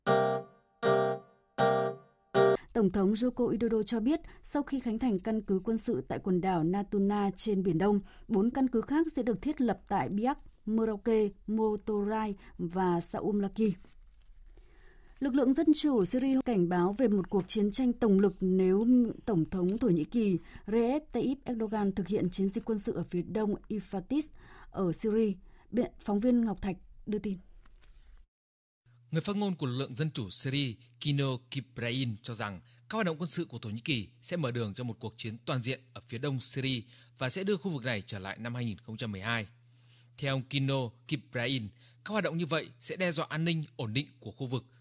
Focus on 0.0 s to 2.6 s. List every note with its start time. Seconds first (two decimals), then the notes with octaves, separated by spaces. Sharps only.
0.07 C3 G3 A#3
0.83 C3 G3 A#3
1.59 C3 G3 A#3
2.35 C3 G3 A#3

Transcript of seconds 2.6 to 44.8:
Tổng thống Joko Widodo cho biết sau khi khánh thành căn cứ quân sự tại quần đảo Natuna trên Biển Đông, bốn căn cứ khác sẽ được thiết lập tại Biak, Merauke, Motorai và Saumlaki. Lực lượng dân chủ Syria cảnh báo về một cuộc chiến tranh tổng lực nếu Tổng thống Thổ Nhĩ Kỳ Recep Tayyip Erdogan thực hiện chiến dịch quân sự ở phía đông Ifatis ở Syria. Phóng viên Ngọc Thạch đưa tin. Người phát ngôn của lực lượng dân chủ Syria Kino Kiprain cho rằng các hoạt động quân sự của Thổ Nhĩ Kỳ sẽ mở đường cho một cuộc chiến toàn diện ở phía đông Syria và sẽ đưa khu vực này trở lại năm 2012. Theo ông Kino Kiprain, các hoạt động như vậy sẽ đe dọa an ninh, ổn định của khu vực